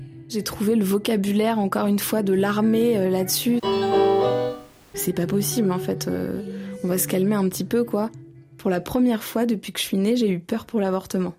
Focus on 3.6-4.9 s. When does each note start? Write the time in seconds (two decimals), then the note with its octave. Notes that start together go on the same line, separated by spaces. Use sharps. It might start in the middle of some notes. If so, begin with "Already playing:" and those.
3.63 A2 G3 E4 B5
3.72 A5
3.81 G5
3.91 A2 G3 E4
4.19 B2 B3 D4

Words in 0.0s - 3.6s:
J'ai trouvé le vocabulaire, encore une fois, de l'armée euh, là-dessus.